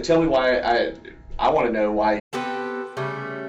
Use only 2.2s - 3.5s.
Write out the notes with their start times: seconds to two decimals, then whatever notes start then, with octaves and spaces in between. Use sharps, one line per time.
2.33 B3 C4 G4 A4
2.97 C#3 G3 A3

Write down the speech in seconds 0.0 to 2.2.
tell me why. I I want to know why